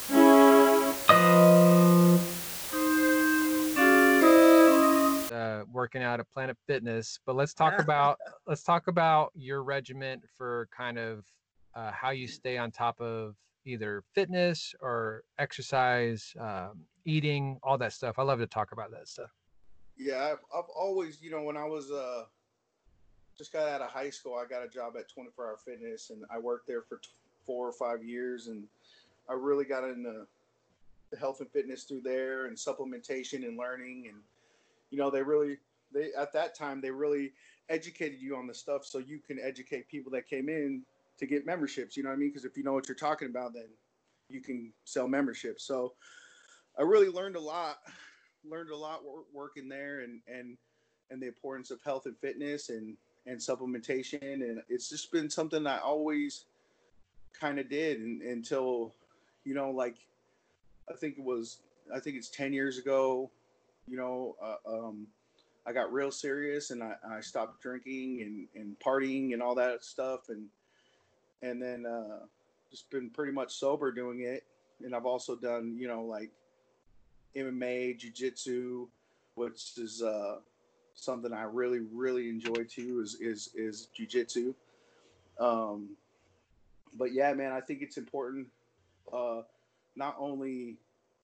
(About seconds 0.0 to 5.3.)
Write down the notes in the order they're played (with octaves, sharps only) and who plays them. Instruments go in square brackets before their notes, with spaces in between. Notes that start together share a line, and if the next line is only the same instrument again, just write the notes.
[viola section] C#4 E4 G#4
[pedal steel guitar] F3 B4 D#5 D#6
[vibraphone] D#4 [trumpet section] C5
[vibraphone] C#4 F#4 G#4 [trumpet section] F4 D5 F5
[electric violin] E4 [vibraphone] C5 D5 [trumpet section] D#5
[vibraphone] C#4 C6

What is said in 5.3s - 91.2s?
uh working out at planet fitness but let's talk about let's talk about your regiment for kind of uh, how you stay on top of either fitness or exercise um, eating all that stuff. I love to talk about that stuff. Yeah, I've, I've always, you know, when I was uh, just got out of high school, I got a job at 24 Hour Fitness, and I worked there for t- four or five years, and I really got into the health and fitness through there, and supplementation and learning, and you know, they really, they at that time they really educated you on the stuff, so you can educate people that came in to get memberships. You know what I mean? Because if you know what you're talking about, then you can sell memberships. So I really learned a lot learned a lot working there and and and the importance of health and fitness and and supplementation and it's just been something I always kind of did and, until you know like I think it was I think it's 10 years ago you know uh, um I got real serious and I, I stopped drinking and, and partying and all that stuff and and then uh just been pretty much sober doing it and I've also done you know like MMA, jiu-jitsu, which is uh, something I really, really enjoy too, is is is jiu-jitsu. Um, but yeah, man, I think it's important, uh, not only